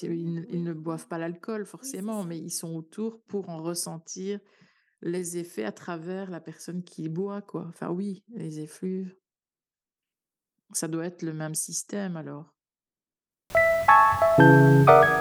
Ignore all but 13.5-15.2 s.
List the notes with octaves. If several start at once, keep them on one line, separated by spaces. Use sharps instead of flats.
E5 B6
G#5 A5 C#6 E6 G#6 A6
E5
C#3 E3 A5 G6
A#4 D5 E5 F#5 D6 D#6
G#6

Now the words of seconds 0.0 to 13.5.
Ils, ne boivent pas l'alcool, forcément, mais ils sont autour pour en ressentir les effets à travers la personne qui boit, quoi. Enfin, oui, les effluves. Ça doit être le même système, alors.